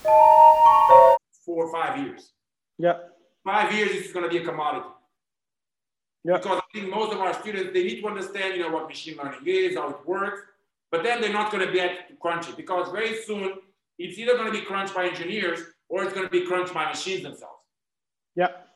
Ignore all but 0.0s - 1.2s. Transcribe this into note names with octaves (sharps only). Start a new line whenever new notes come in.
D#5 A5
A#5
A5 C#6
C5 C#5 E5 A#5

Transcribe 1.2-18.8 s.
four or five years. Yeah. Five years, this is going to be a commodity. Yeah. Because I think most of our students, they need to understand, you know, what machine learning is, how it works, but then they're not going to be able to crunch it because very soon it's either going to be crunched by engineers or it's going to be crunched by machines themselves. Yeah.